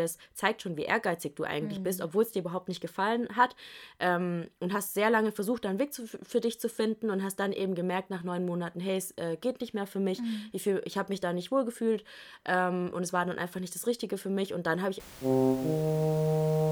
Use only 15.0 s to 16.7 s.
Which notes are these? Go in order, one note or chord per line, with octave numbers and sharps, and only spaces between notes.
C3
D#3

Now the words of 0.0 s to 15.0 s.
das zeigt schon, wie ehrgeizig du eigentlich mhm. bist, obwohl es dir überhaupt nicht gefallen hat ähm, und hast sehr lange versucht, einen Weg zu, für dich zu finden und hast dann eben gemerkt nach neun Monaten, hey, es äh, geht nicht mehr für mich, mhm. ich, ich habe mich da nicht wohlgefühlt ähm, und es war dann einfach nicht das Richtige für mich und dann habe ich